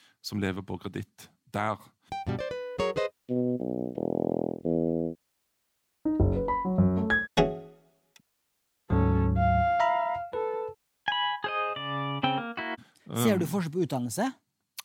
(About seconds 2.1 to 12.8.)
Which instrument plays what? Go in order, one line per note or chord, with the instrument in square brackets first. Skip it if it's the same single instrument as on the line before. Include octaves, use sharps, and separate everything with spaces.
[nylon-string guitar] G5
G2 B2 G3
C5 D5
B4
F#3 G#4 A#4 C#5
G#4 B4 C5 D#5
[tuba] B2
B1
E1
E2
[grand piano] D#4
F#1
B4
B5
F#3
F#2
A3
G#6
[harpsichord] E3 C#4 F#4 G#4
[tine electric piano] D2 G#2 F#3 [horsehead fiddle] C#4 A4
[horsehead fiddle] F5
[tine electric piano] E5 A#5 B5
[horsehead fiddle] A4 [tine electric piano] B4
[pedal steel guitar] G#5 B5
G#4 C5 D#5
C#3 D5
C#3 C4 G5
A#3
A#3 E4 F#4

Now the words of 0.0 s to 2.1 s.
som lever på kreditt der.